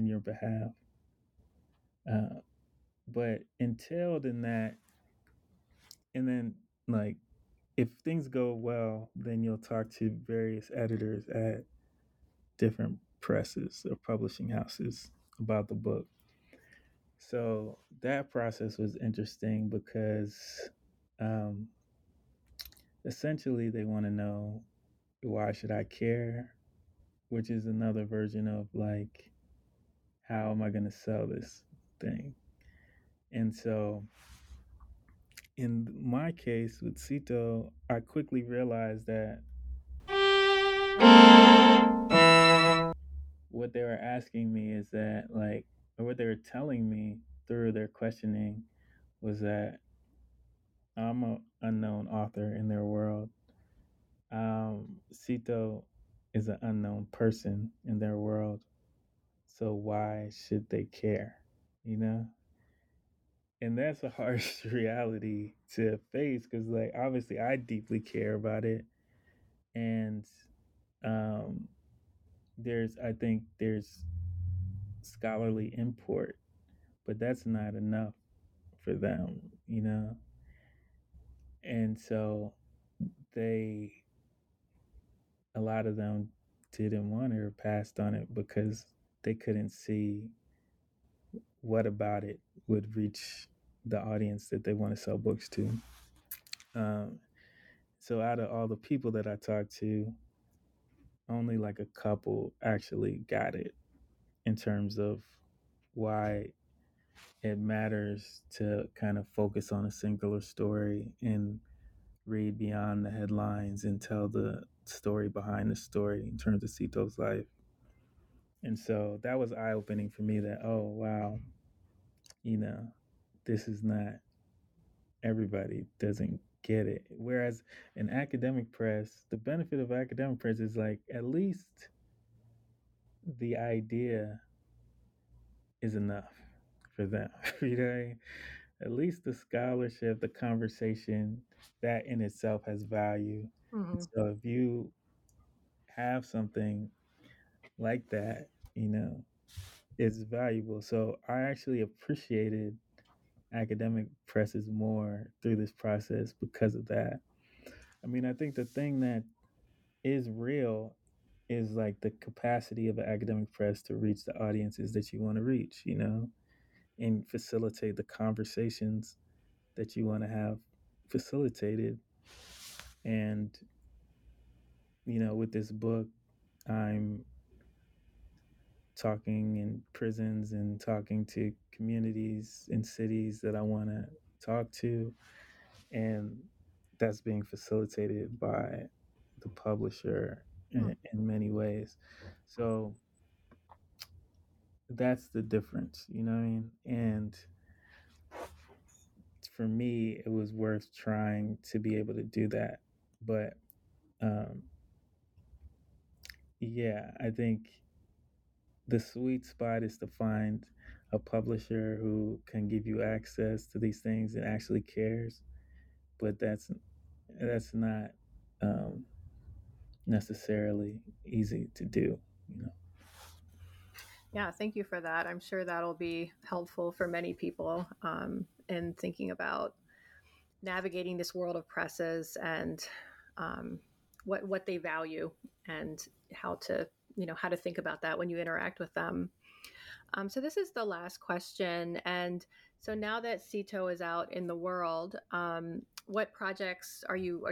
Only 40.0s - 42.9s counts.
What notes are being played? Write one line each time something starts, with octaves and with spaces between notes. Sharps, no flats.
G4
G#3 A#3 C4 A4
E3 E6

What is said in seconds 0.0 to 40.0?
your behalf. Uh, but entailed in that, and then like if things go well, then you'll talk to various editors at different presses or publishing houses about the book. So that process was interesting because um, essentially they want to know why should I care, which is another version of like, how am I going to sell this thing? And so in my case with Sito, I quickly realized that